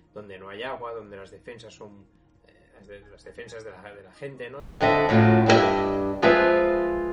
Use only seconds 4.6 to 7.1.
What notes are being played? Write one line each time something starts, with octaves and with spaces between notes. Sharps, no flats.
F2 D3 D#5 E5
F#2 A2 F#3 F4
G2 D4 G4 A4 D#5 E5
F3 G#3 F4 B4 C5 E5